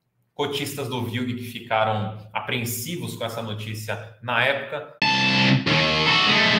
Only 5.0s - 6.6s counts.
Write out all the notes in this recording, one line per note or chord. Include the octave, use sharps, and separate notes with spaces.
C2 A5
D#2 D#3
F#4 A4
G#3 A3